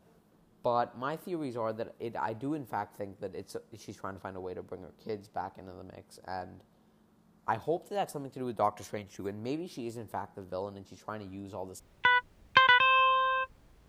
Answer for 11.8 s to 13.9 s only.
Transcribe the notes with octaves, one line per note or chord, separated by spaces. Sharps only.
B4
C5
B4
C5